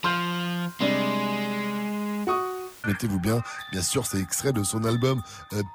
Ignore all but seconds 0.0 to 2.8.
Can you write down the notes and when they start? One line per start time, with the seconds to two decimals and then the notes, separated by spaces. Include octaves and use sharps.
0.04 F3 C6 F6 G6
0.80 C3 G3 G#3 D4
2.27 F#4 C#6 D#6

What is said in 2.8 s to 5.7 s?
mettez-vous bien. Bien sûr, c'est extrait de son album euh,